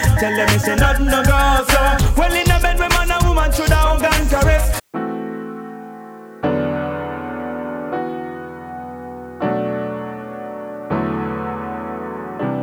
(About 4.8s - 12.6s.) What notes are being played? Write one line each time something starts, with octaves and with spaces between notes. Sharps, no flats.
E3 A3 C4 F#4
E2 D3 F#3 B3 D4
E3 B3 F#4
B2 F#3 A3 D4 F#4
E2 D3 F#3 A3 E4
C3 E3 G3 D4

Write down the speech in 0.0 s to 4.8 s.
Tell them it's a nothing no go so. Well in a bed with man and woman should have gun caress.